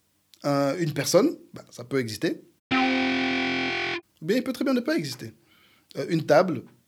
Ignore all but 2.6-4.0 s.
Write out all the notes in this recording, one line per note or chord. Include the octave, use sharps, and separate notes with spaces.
C4 F4 G4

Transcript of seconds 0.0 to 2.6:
Euh, une personne, bah, ça peut exister,